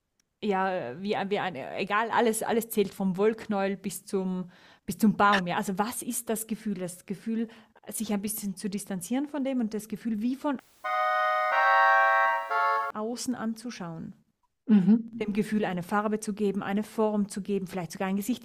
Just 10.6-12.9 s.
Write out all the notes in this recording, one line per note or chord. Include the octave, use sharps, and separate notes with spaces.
D#5 F#5 C6
C#5 E5 G5 A#5
A4 C#5 F5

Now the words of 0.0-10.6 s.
ja, wie, wie ein, egal, alles, alles zählt vom Wollknäuel bis zum, bis zum Baum. Ja. Also was ist das Gefühl? Das Gefühl, sich ein bisschen zu distanzieren von dem und das Gefühl wie von